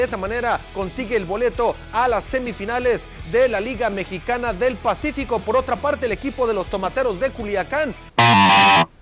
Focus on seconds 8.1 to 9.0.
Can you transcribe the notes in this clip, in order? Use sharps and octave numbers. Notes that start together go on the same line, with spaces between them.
A#2
G2
F#2
G2
E2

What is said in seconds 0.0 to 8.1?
esa manera consigue el boleto a las semifinales de la Liga Mexicana del Pacífico. Por otra parte, el equipo de los Tomateros de Culiacán